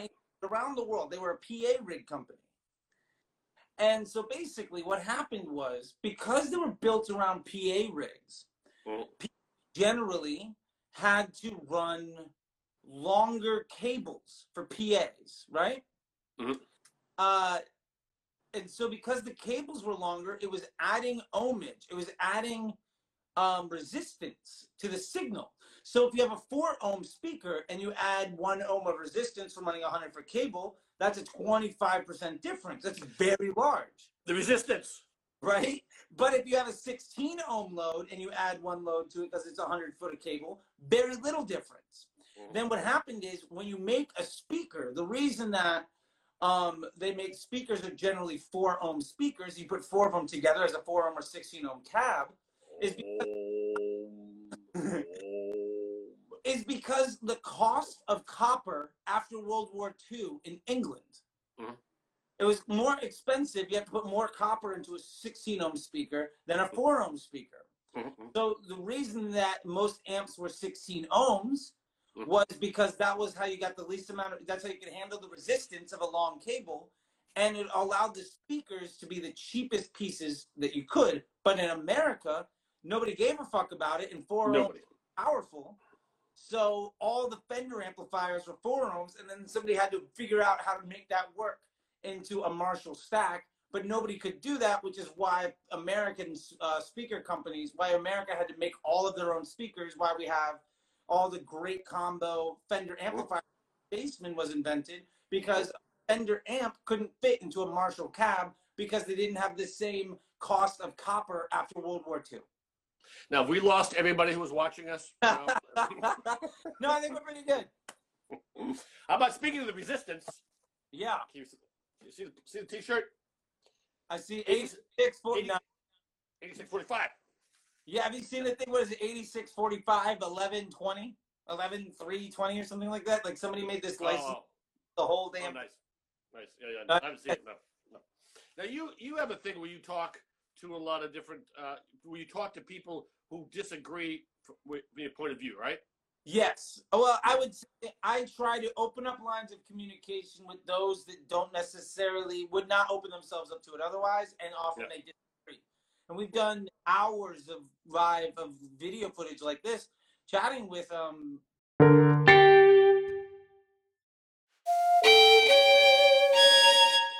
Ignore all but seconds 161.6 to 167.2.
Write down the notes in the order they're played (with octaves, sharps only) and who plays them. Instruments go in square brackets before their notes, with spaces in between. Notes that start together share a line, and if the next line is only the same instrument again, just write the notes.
[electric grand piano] D3 A#4
[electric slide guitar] G4 [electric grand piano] A6 C7 C#7
[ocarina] F5
[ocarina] A4 [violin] G5
[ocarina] C#5 [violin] G5
[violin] A#5 G#6